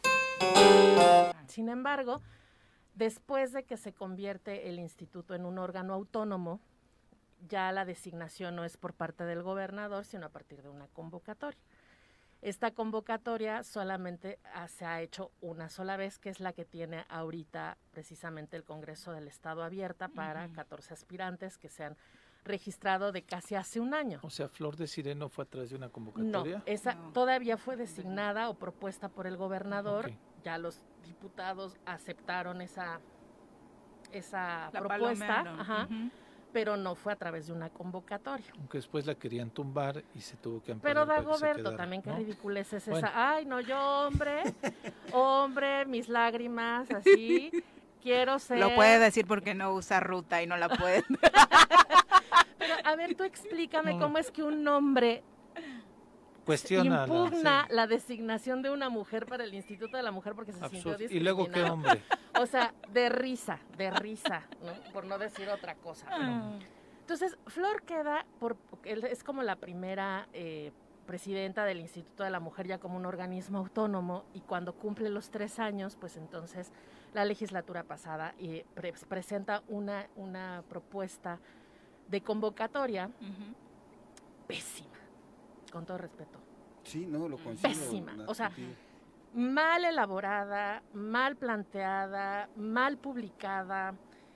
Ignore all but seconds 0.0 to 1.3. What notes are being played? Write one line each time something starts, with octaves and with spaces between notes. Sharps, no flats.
C5
F#3
G3 D4 D#4 G#4 B4
F3 F4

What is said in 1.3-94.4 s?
Sin embargo, después de que se convierte el instituto en un órgano autónomo, ya la designación no es por parte del gobernador, sino a partir de una convocatoria. Esta convocatoria solamente ah, se ha hecho una sola vez, que es la que tiene ahorita precisamente el Congreso del Estado abierta para Ujú. 14 aspirantes que se han registrado de casi hace un año. O sea, Flor de Sireno fue a través de una No, convocatoria. esa todavía fue designada o propuesta por el gobernador. Ya los diputados aceptaron esa esa La propuesta, palomearon. ajá. Pero no fue a través de una convocatoria. Aunque después la querían tumbar y se tuvo que amparar Pero que Dagoberto también, qué ¿no? ridiculez es Bueno. esa. Ay, no, yo hombre, hombre, mis lágrimas, así, quiero ser... Lo puede decir porque no usa ruta y no la puede. Pero, a ver, tú explícame No. cómo es que un hombre Cuestiona la- impugna sí. la designación de una mujer para el Instituto de la Mujer porque se sintió Absurdo. Y luego, ¿qué discriminada. hombre? O sea, de risa, de risa, ¿no? Por no decir otra cosa. Ah. Entonces, Flor queda, por, él es como la primera eh, presidenta del Instituto de la Mujer ya como un organismo autónomo y cuando cumple los tres años, pues entonces la legislatura pasada eh, pre- presenta una, una propuesta de convocatoria pésima, con todo respeto. Sí, no, lo consigo. Pésima. O sea, mal elaborada, mal planteada, mal publicada,